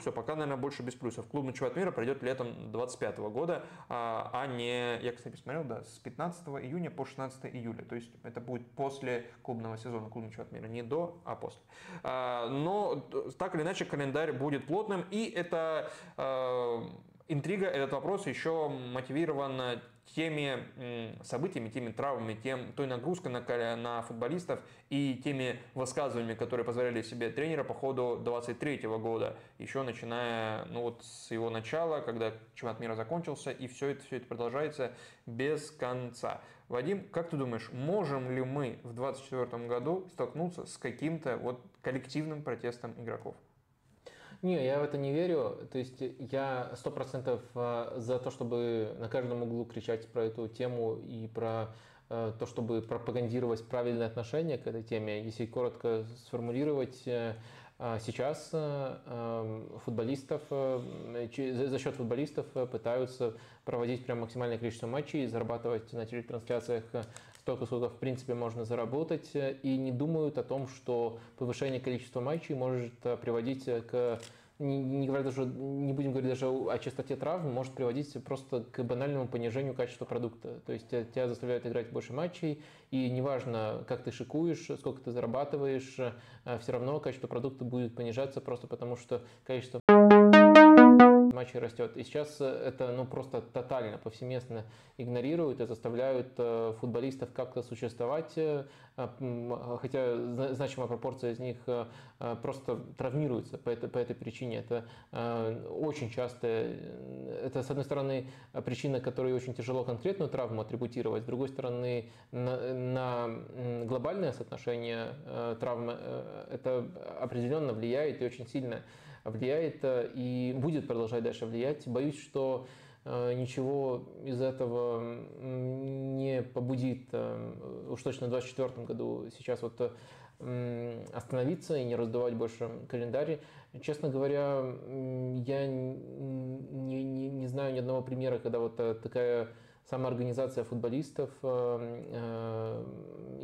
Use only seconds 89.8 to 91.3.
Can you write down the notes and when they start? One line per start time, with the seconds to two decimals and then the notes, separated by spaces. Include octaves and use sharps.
89.89 G#3
90.11 G#3
90.33 D#4
90.55 D#4
90.77 B3
91.00 B3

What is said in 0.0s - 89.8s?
все, пока, наверное, больше без плюсов. Клубный чемпионат мира пройдет летом 25 года, а, а не, я, кстати, посмотрел, да, с 15 июня по 16 июля. То есть это будет после клубного сезона клубного чемпионата мира, не до, а после. А, но так или иначе календарь будет плотным, и это э, интрига, этот вопрос еще мотивирован теми событиями, теми травмами, тем, той нагрузкой на, на футболистов и теми высказываниями, которые позволяли себе тренера по ходу 23 года, еще начиная ну вот с его начала, когда чемпионат мира закончился, и все это, все это продолжается без конца. Вадим, как ты думаешь, можем ли мы в 2024 году столкнуться с каким-то вот коллективным протестом игроков? Не, я в это не верю. То есть я сто процентов э, за то, чтобы на каждом углу кричать про эту тему и про э, то, чтобы пропагандировать правильное отношение к этой теме. Если коротко сформулировать, э, сейчас футболистов, за счет футболистов пытаются проводить прям максимальное количество матчей, зарабатывать на телетрансляциях столько, сколько в принципе можно заработать, и не думают о том, что повышение количества матчей может приводить к не, не, говоря даже, не будем говорить даже о частоте травм, может приводить просто к банальному понижению качества продукта. То есть тебя заставляют играть больше матчей, и неважно, как ты шикуешь, сколько ты зарабатываешь, э, все равно качество продукта будет понижаться просто потому, что количество